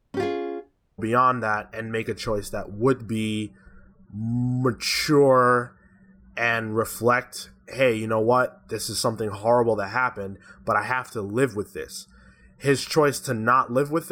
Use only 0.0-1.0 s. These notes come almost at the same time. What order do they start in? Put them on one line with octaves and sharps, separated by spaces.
C#4 G4 F4 G#4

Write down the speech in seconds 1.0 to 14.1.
beyond that and make a choice that would be mature and reflect hey, you know what? This is something horrible that happened, but I have to live with this. His choice to not live with